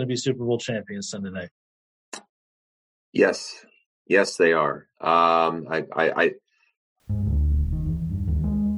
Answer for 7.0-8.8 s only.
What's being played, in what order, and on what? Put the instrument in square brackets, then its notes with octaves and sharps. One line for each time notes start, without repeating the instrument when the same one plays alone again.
[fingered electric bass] G#2
D2
D#1
D#3
E2
G2
D#2
G#3